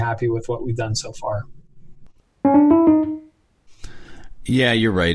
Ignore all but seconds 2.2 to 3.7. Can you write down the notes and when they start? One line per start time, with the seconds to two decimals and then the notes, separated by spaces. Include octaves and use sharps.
2.45 C#4
2.54 D4
2.71 E4
2.87 D#4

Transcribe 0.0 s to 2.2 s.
happy with what we've done so far.